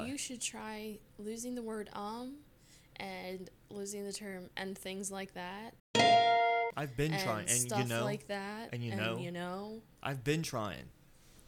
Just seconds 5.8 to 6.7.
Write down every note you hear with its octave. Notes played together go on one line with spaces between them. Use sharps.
A#4 F5